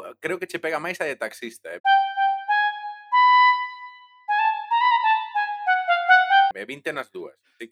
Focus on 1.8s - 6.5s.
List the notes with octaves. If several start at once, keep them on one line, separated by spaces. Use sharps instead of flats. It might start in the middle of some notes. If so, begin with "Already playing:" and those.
G5
G5
G#5
B5
G#5
A5
A#5
B5
A#5
A5
G#5
F#5
F5
F#5
G5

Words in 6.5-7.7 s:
me vinte nas dúas. Así